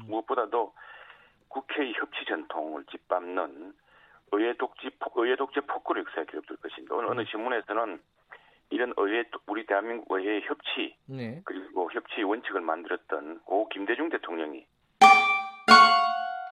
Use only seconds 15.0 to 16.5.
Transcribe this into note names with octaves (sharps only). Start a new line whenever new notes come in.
G5 D6
F5 F#5 C#6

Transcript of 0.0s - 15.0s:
무엇보다도 국회의 협치 전통을 짓밟는 의회 독재, 의회 독재 폭거로 역사에 기록될 것입니다. 오늘 음. 어느 신문에서는 이런 의회, 우리 대한민국 의회 협치, 네. 그리고 협치 원칙을 만들었던 고 김대중 대통령이